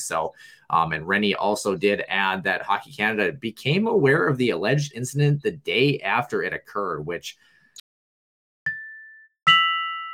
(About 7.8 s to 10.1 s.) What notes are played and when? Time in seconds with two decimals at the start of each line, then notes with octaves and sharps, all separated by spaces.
8.66 A6
9.47 E6 B6 F7 F#7